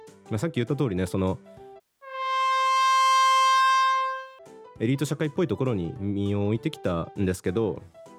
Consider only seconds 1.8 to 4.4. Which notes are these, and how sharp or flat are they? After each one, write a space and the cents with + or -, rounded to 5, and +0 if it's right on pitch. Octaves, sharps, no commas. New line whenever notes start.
C5 +10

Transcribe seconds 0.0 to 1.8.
まあ、さっき言った通りねその